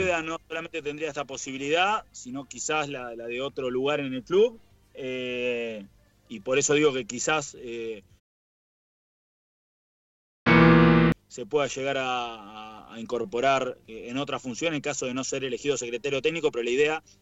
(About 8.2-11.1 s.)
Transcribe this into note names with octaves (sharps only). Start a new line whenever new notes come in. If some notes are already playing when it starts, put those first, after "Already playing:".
B1 A#2 E3 A#3 C#7